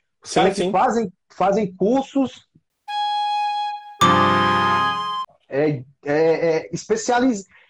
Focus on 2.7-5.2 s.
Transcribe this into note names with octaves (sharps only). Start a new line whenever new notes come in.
G#5
G2 C3 F3 G#4 C6 D6